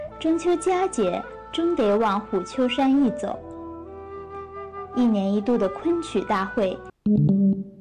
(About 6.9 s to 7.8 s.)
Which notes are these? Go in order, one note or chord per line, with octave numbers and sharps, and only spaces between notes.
G#3
D3
G3